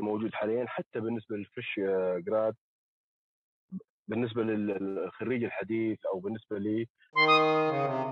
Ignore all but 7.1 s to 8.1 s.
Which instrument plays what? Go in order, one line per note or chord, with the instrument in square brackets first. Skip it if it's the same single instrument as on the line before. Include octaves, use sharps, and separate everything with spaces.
[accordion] D#3 [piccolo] C6
[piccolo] D#6
[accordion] C#3
C3